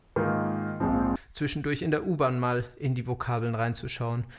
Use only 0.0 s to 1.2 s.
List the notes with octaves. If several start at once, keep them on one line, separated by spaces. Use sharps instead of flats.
G#2 D#3 A#3 F4
A#1 G#2 F3 C4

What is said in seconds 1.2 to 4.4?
zwischendurch in der U-Bahn mal in die Vokabeln reinzuschauen